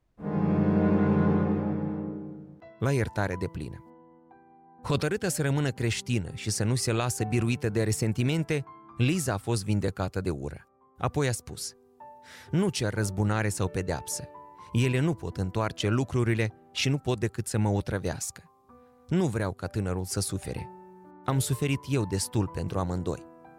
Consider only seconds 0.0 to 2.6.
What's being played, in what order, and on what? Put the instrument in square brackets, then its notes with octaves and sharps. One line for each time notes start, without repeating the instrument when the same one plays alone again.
[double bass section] F#2 D3 D#3 F3 G3 G#3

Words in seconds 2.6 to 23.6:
la iertare de plină. Hotărâtă să rămână creștină și să nu se lasă biruită de resentimente, Liza a fost vindecată de ură. Apoi a spus, nu cer răzbunare sau pedeapsă. Ele nu pot întoarce lucrurile și nu pot decât să mă otrăvească. Nu vreau ca tânărul să sufere. Am suferit eu destul pentru amândoi.